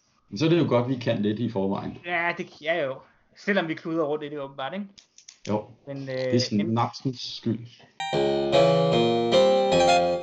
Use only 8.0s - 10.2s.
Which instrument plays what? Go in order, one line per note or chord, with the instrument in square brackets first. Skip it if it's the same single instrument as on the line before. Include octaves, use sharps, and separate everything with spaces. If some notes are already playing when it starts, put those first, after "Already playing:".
Already playing: [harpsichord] G5 A#5
C#2
C#3 E3
A#2
G3 C4
F2 G#5
G5
F5 G#5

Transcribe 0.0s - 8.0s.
Men så er det jo godt, vi kan lidt i forvejen. Ja, det kan jeg jo. Selvom vi kluder rundt i det åbenbart, ikke? Jo, men, øh, det er snapsens skyld.